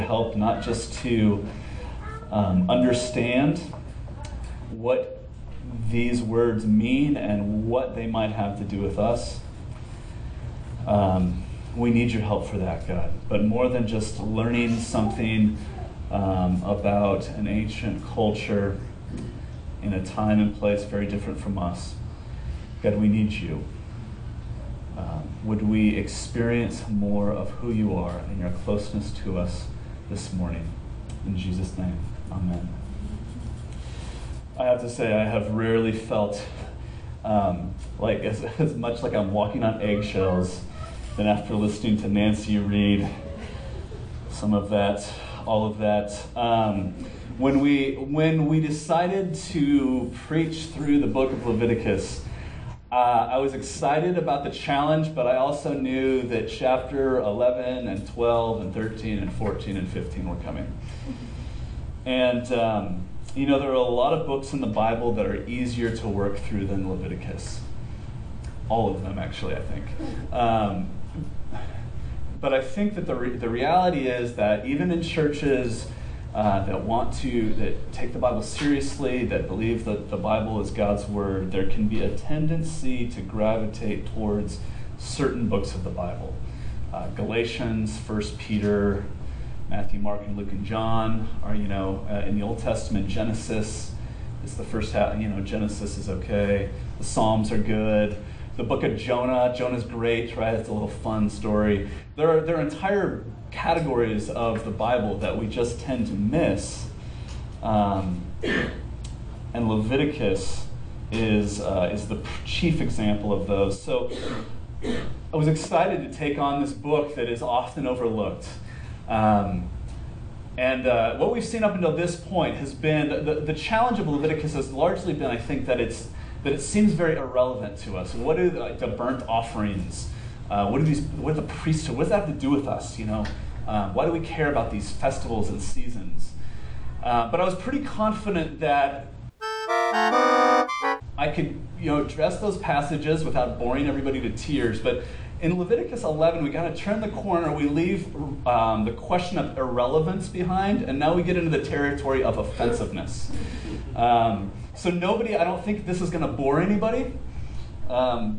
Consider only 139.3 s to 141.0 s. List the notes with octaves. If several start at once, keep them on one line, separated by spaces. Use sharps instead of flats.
A4 E6 G6
F4 A#4 E5 D6
A3 F4 F#5 G#5 A#5 G6
B3 C4 D#4 F#5 D6
C6 D6
C#4 A4 B4 C#5 G5 B5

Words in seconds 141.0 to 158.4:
I could, you know, address those passages without boring everybody to tears. But in Leviticus 11, we kind of turn the corner. We leave um, the question of irrelevance behind, and now we get into the territory of offensiveness. Um, so nobody, I don't think this is going to bore anybody, um,